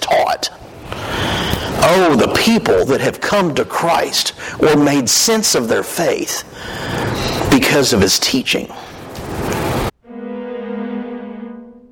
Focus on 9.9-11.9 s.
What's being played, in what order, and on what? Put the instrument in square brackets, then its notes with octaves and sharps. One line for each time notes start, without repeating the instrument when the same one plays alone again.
[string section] G#3 A#3 B3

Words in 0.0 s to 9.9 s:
taught. Oh, the people that have come to Christ or made sense of their faith because of his teaching